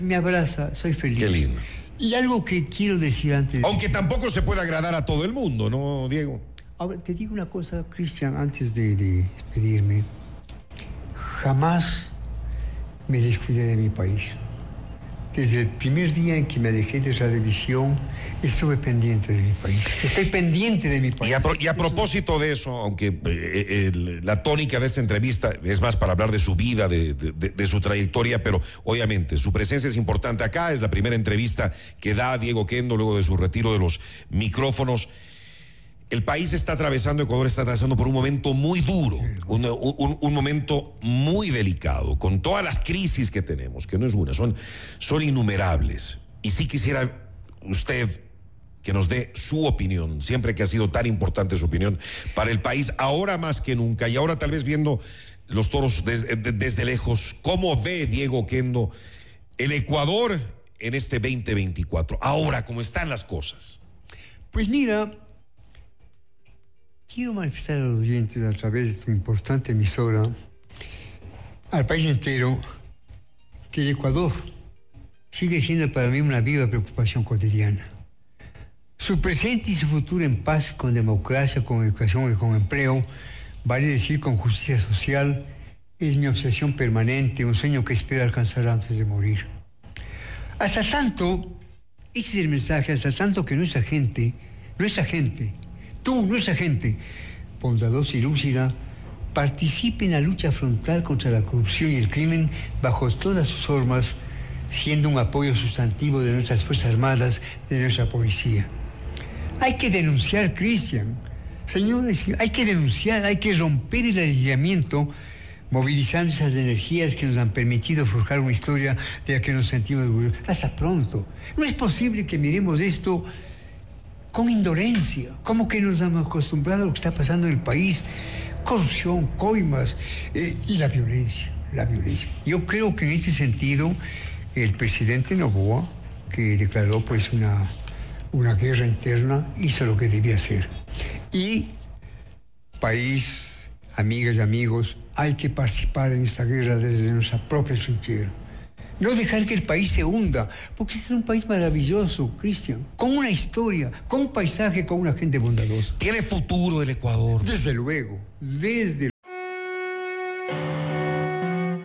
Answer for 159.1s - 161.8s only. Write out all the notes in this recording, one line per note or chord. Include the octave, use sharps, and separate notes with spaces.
F#4
D#3 D4 C5
F#4
F3